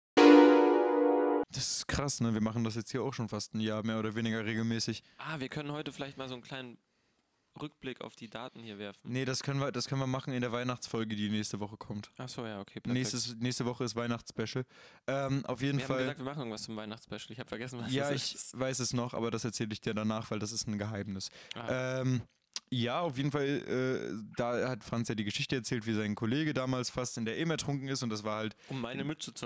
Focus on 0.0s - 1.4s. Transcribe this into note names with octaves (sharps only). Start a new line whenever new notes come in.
D4 F4 F#4 G#4 A#4 B4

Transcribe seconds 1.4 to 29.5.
Das ist krass, ne? Wir machen das jetzt hier auch schon fast ein Jahr, mehr oder weniger regelmäßig. Ah, wir können heute vielleicht mal so einen kleinen Rückblick auf die Daten hier werfen. Nee, das können wir, das können wir machen in der Weihnachtsfolge, die nächste Woche kommt. Ach so, ja, okay, perfekt. Nächstes, nächste Woche ist Weihnachtsspecial. Ähm, auf jeden wir haben Fall. gesagt, wir machen irgendwas zum Weihnachtsspecial. Ich habe vergessen, was ja, das ich ist. weiß es noch, aber das erzähle ich dir danach, weil das ist ein Geheimnis. Ah, Ähm, ja, auf jeden Fall, äh, da hat Franz ja die Geschichte erzählt, wie sein Kollege damals fast in der Ehm ertrunken ist und das war halt, um meine Mütze zu